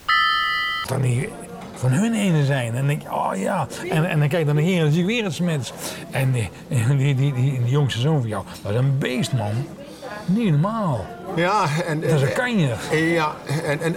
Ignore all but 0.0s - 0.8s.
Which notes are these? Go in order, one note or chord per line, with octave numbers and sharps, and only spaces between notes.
D#6 E6 A6 B6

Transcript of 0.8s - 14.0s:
toch niet van hun ene zijn. En dan denk ik, oh ja. En, en dan kijk ik naar de heren en dan zie ik weer een Smits. En die, die, die, die, die jongste zoon van jou, dat is een beest, man. Niet normaal. Ja, en, Dat is een kanjer. en, ja, en, en,